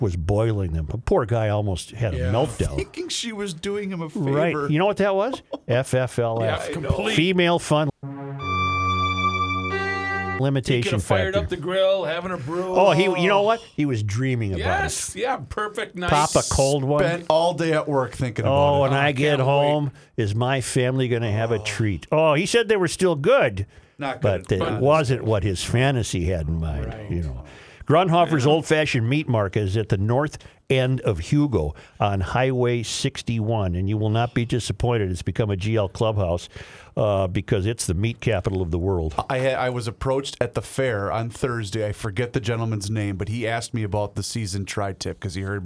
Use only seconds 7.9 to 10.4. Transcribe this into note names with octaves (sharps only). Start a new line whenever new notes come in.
C#3
F#2 D6
G4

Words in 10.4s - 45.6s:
Limitation fired up the grill, having a brew. oh, he. You know what? He was dreaming about Yes, yeah, perfect. it. Nice. Pop a cold one. Spent all day at work thinking about it. Oh, it. when oh, I get home, is my family going to have a oh. treat? Oh, he said they were still good, Not but it wasn't what his fantasy had in mind. You know. Grundhofer's Old Fashioned Meat Market is at the north end of Hugo on Highway 61, and you will not be disappointed. It's become a GL clubhouse uh, because it's the meat capital of the world. I had, I was approached at the fair on Thursday. I forget the gentleman's name, but he asked me about the season tri tip because he heard